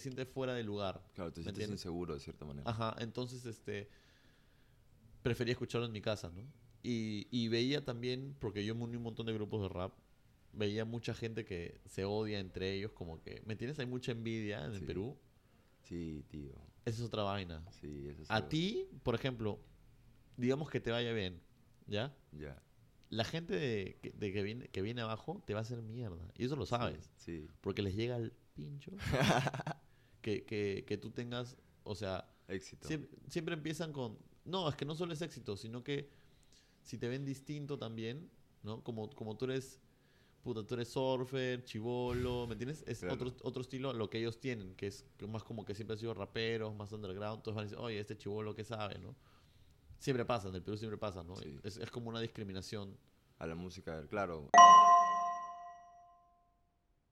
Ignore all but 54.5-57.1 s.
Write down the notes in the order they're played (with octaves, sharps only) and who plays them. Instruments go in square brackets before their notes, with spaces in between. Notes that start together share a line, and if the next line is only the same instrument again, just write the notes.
[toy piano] F5 C6